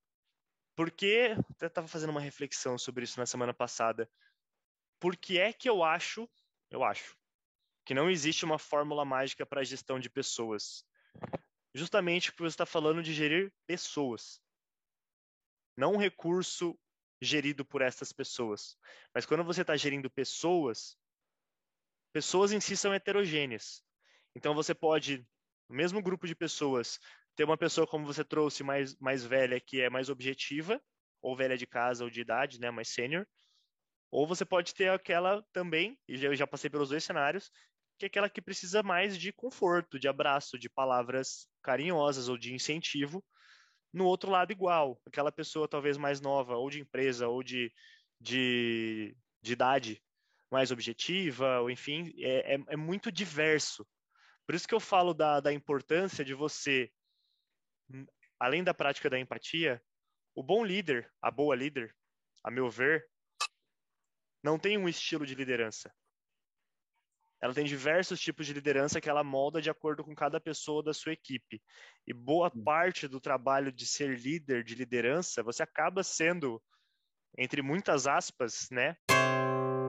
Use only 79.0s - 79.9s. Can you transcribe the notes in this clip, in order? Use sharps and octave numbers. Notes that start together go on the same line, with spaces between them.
C3 C5 C#5